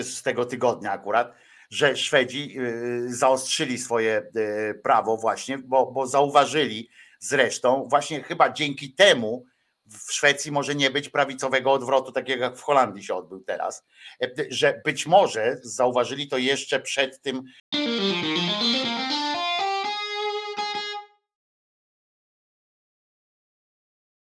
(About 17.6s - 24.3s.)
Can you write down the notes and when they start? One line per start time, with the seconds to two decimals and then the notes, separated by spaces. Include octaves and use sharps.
17.74 D4
17.86 A#3
17.98 G3
18.10 F3
18.23 D#3
18.35 F3
18.48 G#3
18.61 A#3
18.73 C4
18.85 A#3
18.97 C4
19.10 D4
19.34 F4
19.59 G4
19.85 G#4
20.59 G#4
20.75 G#4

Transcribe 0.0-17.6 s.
jest z tego tygodnia akurat, że Szwedzi y, zaostrzyli swoje y, prawo właśnie, bo, bo zauważyli zresztą, właśnie chyba dzięki temu, w Szwecji może nie być prawicowego odwrotu, takiego jak w Holandii się odbył teraz, e, że być może zauważyli to jeszcze przed tym